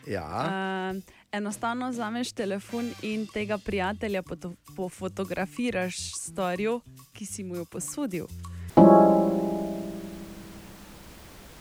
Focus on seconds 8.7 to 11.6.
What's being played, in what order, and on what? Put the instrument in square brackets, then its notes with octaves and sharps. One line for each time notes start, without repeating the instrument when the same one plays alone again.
[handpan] F3 G3 G#3 C#4 E4